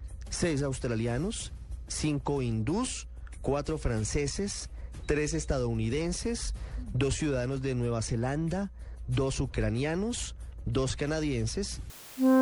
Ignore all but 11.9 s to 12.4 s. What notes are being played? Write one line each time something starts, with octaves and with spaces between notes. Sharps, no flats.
C4